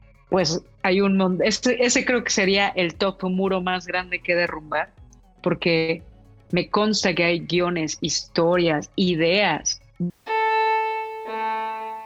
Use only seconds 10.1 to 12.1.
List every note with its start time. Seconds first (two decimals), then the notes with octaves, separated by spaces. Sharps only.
10.27 A4
11.26 A3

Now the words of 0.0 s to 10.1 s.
pues hay un este, ese creo que sería el top muro más grande que derrumbar, porque me consta que hay guiones, historias, ideas